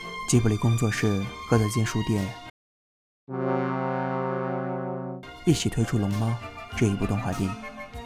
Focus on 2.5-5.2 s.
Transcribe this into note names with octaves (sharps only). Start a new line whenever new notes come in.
C3 F#3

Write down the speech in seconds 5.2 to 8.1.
一起推出《龙猫》这一部动画电影，